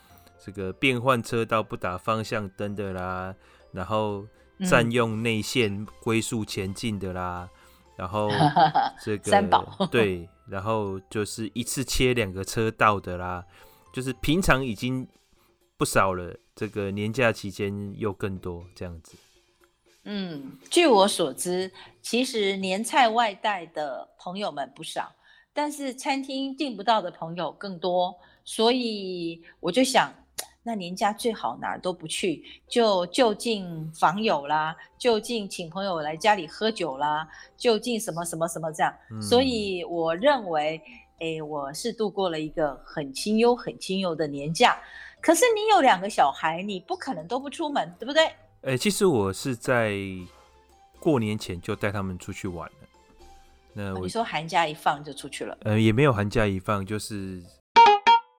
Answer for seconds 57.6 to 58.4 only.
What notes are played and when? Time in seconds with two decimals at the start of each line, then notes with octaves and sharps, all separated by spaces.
57.76 A#4
57.86 G#4
58.07 A#4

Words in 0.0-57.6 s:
这个变换车道不打方向灯的啦，然后。占用内线龟速前进的啦，嗯、然后这个三宝 对，然后就是一次切两个车道的啦，就是平常已经不少了，这个年假期间又更多这样子。嗯，据我所知，其实年菜外带的朋友们不少，但是餐厅订不到的朋友更多，所以我就想。那年假最好哪儿都不去，就就近访友啦，就近请朋友来家里喝酒啦，就近什么什么什么这样。嗯、所以我认为，诶，我是度过了一个很清幽、很清幽的年假。可是你有两个小孩，你不可能都不出门，对不对？诶，其实我是在过年前就带他们出去玩了。那我、哦、你说寒假一放就出去了？呃，也没有寒假一放，就是